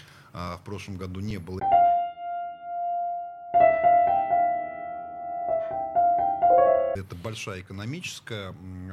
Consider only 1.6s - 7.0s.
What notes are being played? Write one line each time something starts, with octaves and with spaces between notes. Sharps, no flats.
G5
F5
F5
E5
F5
G5
F5
E5
G5
F5
G5
F5
C5
C#5
E5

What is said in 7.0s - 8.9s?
Это большая экономическая